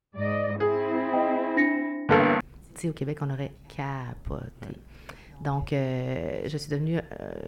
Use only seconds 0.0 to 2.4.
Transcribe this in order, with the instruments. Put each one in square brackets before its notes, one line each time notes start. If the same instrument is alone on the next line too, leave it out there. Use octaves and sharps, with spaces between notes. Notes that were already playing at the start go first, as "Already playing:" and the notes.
[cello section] G#2 D5 D#5
[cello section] C4 E4 [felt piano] G#4
[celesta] D#5 G5
D4 A#6 C#7
[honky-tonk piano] A1 G2 D3 [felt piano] A#3 B3 A4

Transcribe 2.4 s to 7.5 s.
Tu sais, au Québec, on aurait capoté. Donc, je suis devenue,